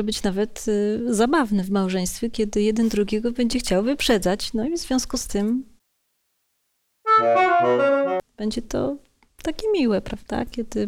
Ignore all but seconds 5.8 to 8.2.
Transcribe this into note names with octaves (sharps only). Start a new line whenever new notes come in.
A4
A#2
F#4
F4
B2
C#4
C#4
F#3